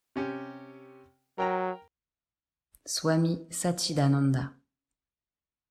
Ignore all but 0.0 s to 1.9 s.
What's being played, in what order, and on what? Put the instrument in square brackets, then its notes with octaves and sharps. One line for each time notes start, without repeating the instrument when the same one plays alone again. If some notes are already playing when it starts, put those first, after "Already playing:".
[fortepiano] C3 C#4 G4
[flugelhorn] F#3 [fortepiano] A#4 G5 A#5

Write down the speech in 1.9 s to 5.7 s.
Swami Satchidananda